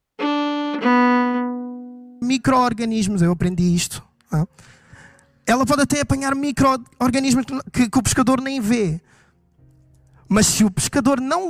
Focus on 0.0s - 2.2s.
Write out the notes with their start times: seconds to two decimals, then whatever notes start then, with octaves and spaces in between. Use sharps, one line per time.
0.20 D4
0.81 B3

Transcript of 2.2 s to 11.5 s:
micro-organismos, eu aprendi isto. Tá? Ela pode até apanhar micro-organismos que, que o pescador nem vê. Mas se o pescador não